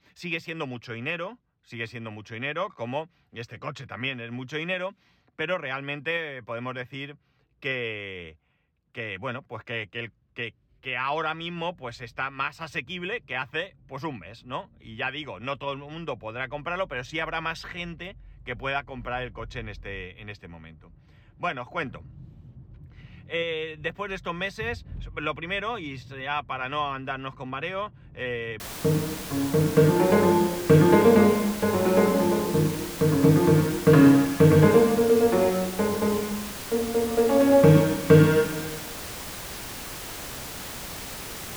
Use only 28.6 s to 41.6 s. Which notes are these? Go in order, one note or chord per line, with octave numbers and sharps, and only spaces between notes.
D#3
C#3
D#3
D#3
F3
F#3
G#3
F3
D#3
F3
G#3
A#3
G#3
G#3
F#3
F#3
G#3
C#4
F3
G#3
F3
D#3
D#3
C#3
D#3
F3
D#3
D#3
C#3
D#3
D#3
G#3
A#3
A#3
A#3
A#3
F#3
G#3
G#3
A#3
A#3
A#3
C#4
C#4
C#4
D#3
D#3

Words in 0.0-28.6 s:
Sigue siendo mucho dinero, sigue siendo mucho dinero, como este coche también es mucho dinero, pero realmente podemos decir que, que bueno, pues que, que, ahora mismo pues está más asequible que hace pues un mes, ¿no? Y ya digo, no todo el mundo podrá comprarlo, pero sí habrá más gente que pueda comprar el coche en este, en este momento. Bueno, os cuento. Eh, después de estos meses, lo primero, y ya para no andarnos con mareo, eh,